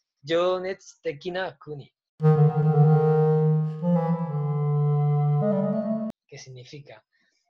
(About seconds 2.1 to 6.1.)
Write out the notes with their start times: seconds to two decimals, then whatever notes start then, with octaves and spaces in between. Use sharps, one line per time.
2.23 D#3
2.37 D3
2.50 D#3
2.63 D#3
2.75 D3
2.86 D#3
3.82 F3
3.96 E3
4.23 D3
5.42 G#3
5.52 G3
5.62 G#3
5.73 A3
5.83 A3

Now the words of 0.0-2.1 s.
Yonets Tekina Kuni,